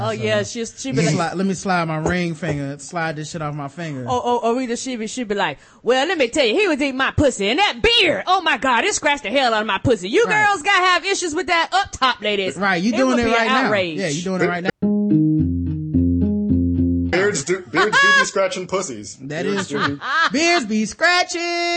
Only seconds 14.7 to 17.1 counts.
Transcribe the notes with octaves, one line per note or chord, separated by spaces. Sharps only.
G#3
D#3
F2
D#3
F2
G#3
F2
F2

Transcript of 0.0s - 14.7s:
Oh Uh, yeah, she she let be me, like, slide, let me slide my ring finger, slide this shit off my finger. oh oh oh, either she be she be like, well, let me tell you, he was eating my pussy and that beard. Oh my god, it scratched the hell out of my pussy. You Right. girls gotta have issues with that up top, ladies. Right. You doing would it be right outrage. now. Yeah, you doing it Be- right now.